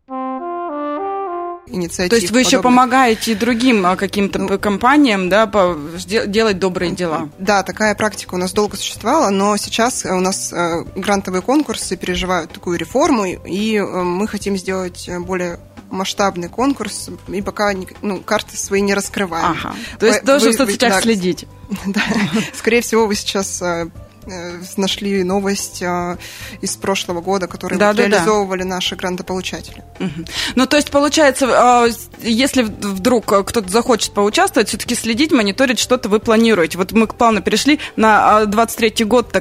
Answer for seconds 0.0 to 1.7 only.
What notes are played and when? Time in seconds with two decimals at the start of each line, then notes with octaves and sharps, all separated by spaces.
0.11 C4
0.40 F4
0.69 D4
0.98 G4
1.27 F4